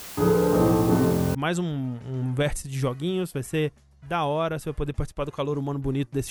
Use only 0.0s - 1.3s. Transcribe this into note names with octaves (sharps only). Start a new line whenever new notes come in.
D2 D3 F3 G#4
A4
B4
C5
B1 A2 F3
F1 F2 C3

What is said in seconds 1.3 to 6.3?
mais um, um vértice de joguinhos, vai ser da hora, você vai poder participar do calor humano bonito desse